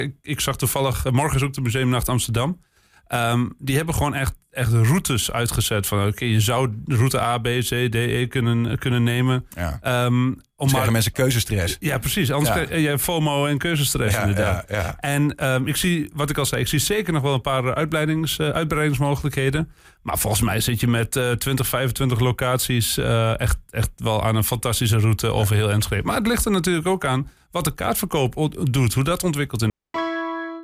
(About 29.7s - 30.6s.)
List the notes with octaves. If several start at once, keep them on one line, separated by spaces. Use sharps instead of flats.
E4 B5 C#6 G#6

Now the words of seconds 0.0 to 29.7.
Ik, ik zag toevallig, eh, morgen is ook de Museumnacht Amsterdam. Ehm, die hebben gewoon echt, echt routes uitgezet. Van oké, je zou route A, B, C, D, E kunnen, kunnen nemen. Ja. Ehm, om maar, mensen keuzestress. ja, precies. Anders Ja. krijg je FOMO en keuzestress Ja, inderdaad. ja, ja. En ehm, ik zie, wat ik al zei, ik zie zeker nog wel een paar uitbreidings, eh, uitbreidingsmogelijkheden. Maar volgens mij zit je met eh 20, 25 locaties eh, echt, echt wel aan een fantastische route over heel Enschede. Maar het ligt er natuurlijk ook aan wat de kaartverkoop doet, hoe dat ontwikkelt in